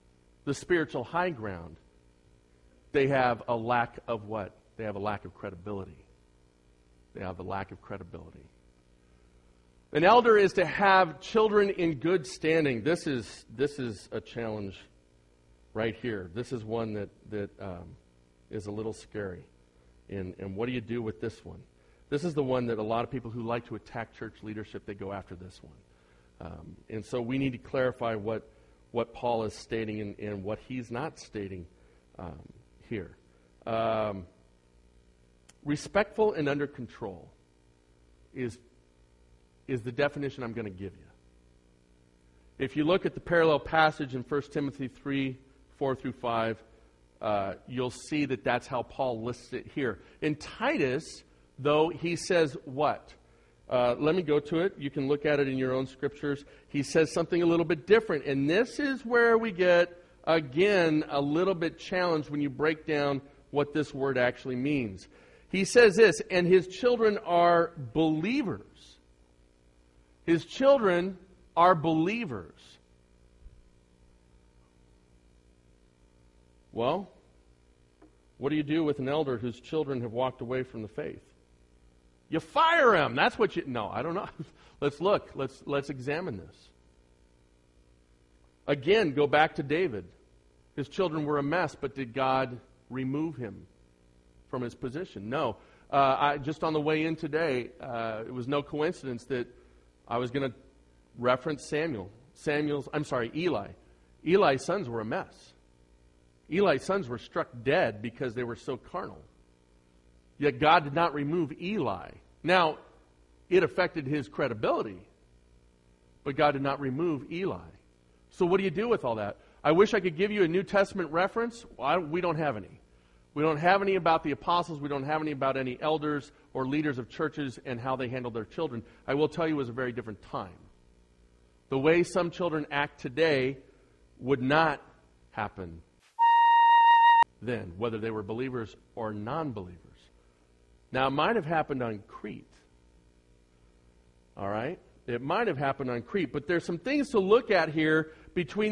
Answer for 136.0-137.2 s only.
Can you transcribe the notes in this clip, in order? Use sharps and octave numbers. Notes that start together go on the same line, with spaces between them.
A#5